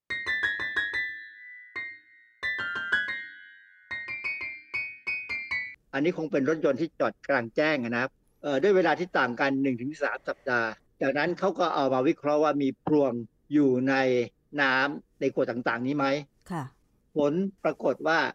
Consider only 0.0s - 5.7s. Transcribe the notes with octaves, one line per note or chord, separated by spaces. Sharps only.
A#6 C7
A6 B6
G#6 A#6
A6 B6
G#6 A#6
A6 B6
A#6 C7
A6 B6
F6 G6
F6 G6
F#6 G#6
A#6 C7
A#6 C7
C7 D7
C#7 D#7
C7 D7
C#7 D#7
C#7 D#7
C7 D7
B6 C#7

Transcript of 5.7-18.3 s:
อันนี้คงเป็นรถยนต์ที่จอดกลางแจ้งนะครับเอ่อด้วยเวลาที่ต่างกัน 1-3 สัปดาห์ จากนั้นเขาก็เอามาวิเคราะห์ว่ามีพรวงอยู่ในน้ำในขวดต่างๆ นี้ไหมค่ะผลปรากฏว่า